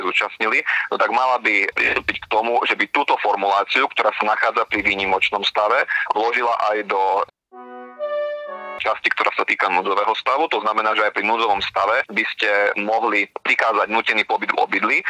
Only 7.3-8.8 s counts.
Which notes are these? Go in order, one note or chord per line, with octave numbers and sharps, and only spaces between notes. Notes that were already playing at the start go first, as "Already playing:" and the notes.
B3 F#4
D5
G#3 D4 F#4 C#5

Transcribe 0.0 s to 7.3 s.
nezúčastnili, no tak mala by pristúpiť k tomu, že by túto formuláciu, ktorá sa nachádza pri výnimočnom stave, vložila aj do